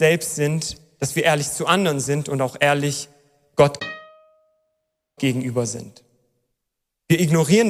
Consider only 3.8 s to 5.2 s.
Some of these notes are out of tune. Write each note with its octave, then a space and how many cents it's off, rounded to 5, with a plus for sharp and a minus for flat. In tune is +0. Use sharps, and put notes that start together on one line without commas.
D#5 +15